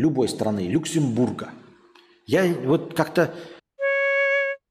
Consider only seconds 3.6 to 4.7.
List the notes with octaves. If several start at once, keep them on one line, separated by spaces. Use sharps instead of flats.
C#5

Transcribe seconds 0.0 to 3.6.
любой страны, Люксембурга. Я вот как-то